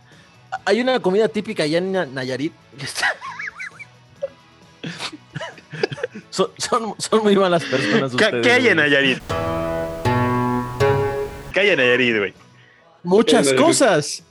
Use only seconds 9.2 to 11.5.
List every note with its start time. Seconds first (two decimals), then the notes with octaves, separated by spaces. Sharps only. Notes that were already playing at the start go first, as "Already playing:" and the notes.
9.29 E2 E3
10.05 B2
10.80 C#3